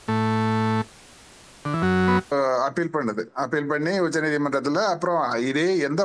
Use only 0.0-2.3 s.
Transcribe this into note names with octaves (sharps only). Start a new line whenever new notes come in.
A2 A3
D3
E3
F#2 F#3
B3